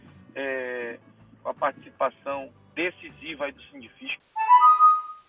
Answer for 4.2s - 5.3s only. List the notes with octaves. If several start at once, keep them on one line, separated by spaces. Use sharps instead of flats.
A5
B5
D#6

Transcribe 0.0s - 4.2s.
é, a participação decisiva aí do Sindifisco.